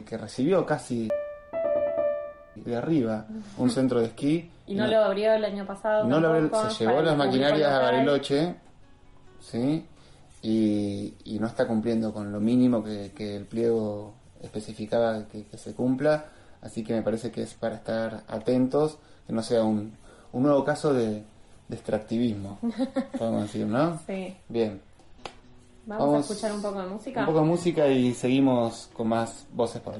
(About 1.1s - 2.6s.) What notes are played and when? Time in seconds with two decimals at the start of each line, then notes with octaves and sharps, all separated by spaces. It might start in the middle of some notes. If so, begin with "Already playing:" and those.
Already playing: D5
1.53 E5
1.64 D5
1.75 D5
1.87 E5
1.98 D5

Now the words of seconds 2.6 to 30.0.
de arriba un centro de esquí. Y no, lo abrió el año pasado. No lo abrió, se llevó las maquinarias a Bariloche, ¿sí? Y, y, no está cumpliendo con lo mínimo que, que el pliego especificaba que, se cumpla. Así que me parece que es para estar atentos, que no sea un, un nuevo caso de, de extractivismo, podemos decir, ¿no? Sí. Bien. Vamos, a escuchar un poco de música. Un poco de música y seguimos con más voces por la